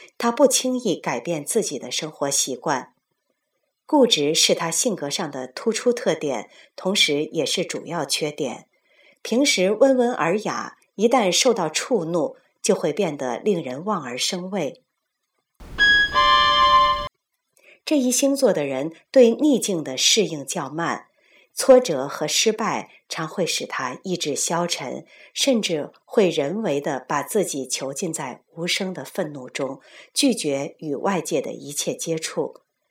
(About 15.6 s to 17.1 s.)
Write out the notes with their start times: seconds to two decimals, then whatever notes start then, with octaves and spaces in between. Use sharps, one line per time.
15.79 G#6
16.13 D5 C6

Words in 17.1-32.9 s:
这一星座的人对逆境的适应较慢。挫折和失败常会使他意志消沉，甚至会人为的把自己囚禁在无声的愤怒中，拒绝与外界的一切接触。